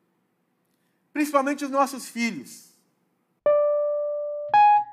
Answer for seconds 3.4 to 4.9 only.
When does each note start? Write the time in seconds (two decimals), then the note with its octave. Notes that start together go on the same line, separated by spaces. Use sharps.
3.46 D5
4.54 G#5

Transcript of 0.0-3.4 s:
Principalmente os nossos filhos,